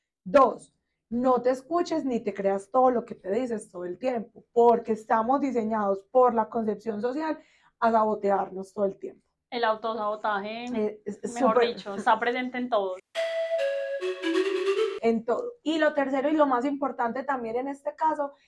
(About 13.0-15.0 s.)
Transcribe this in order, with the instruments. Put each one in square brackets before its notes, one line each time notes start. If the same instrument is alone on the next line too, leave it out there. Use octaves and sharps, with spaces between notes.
[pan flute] E5
C#5
F#4
E4
F#4
G4
F#4
G4
A4